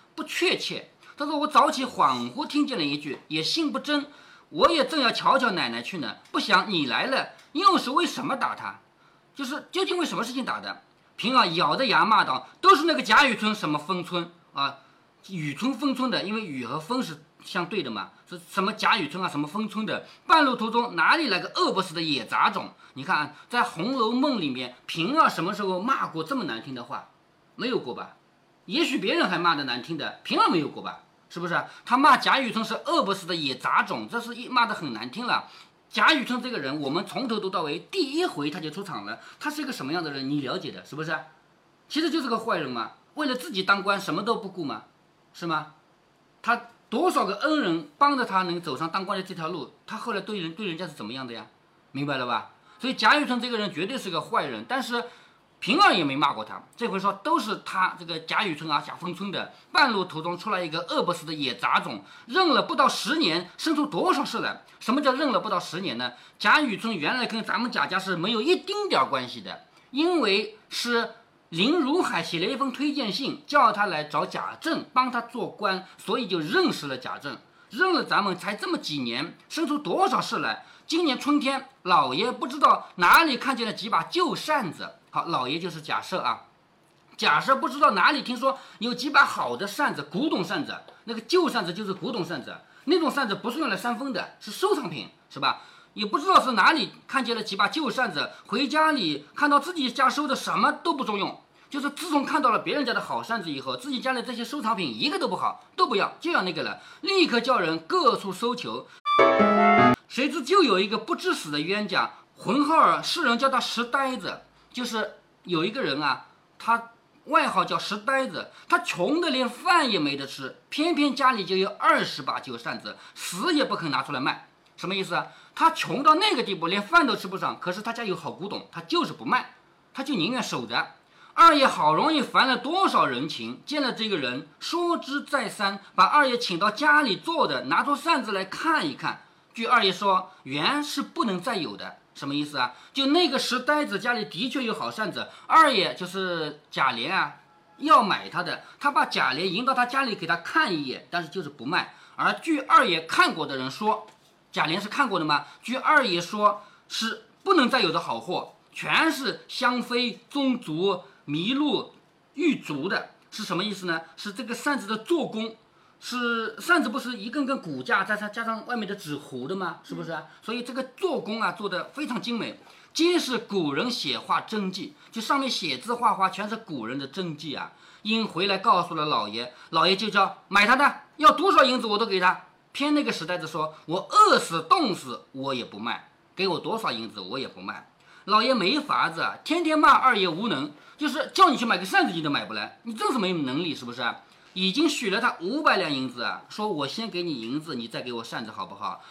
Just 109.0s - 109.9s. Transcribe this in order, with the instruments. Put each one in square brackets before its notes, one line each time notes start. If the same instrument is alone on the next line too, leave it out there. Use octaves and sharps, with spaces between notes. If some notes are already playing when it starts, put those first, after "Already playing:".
[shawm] D6
[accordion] C4 [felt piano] E4 A4 C#5
[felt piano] G#3 [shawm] E5
[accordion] F#4 A4 F5
[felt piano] B2 [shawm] G#4